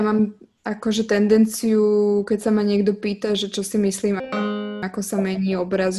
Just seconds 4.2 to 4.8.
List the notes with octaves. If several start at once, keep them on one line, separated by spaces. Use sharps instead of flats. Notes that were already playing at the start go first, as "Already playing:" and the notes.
Already playing: C4
G#3